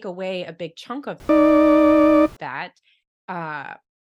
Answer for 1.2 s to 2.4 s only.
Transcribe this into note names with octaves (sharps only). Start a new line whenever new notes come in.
D#4 D5